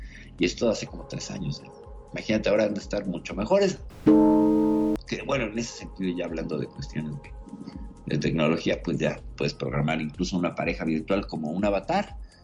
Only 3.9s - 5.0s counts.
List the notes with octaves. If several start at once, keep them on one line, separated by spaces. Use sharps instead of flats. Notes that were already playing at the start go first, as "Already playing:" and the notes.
A3 D#4 A4 C5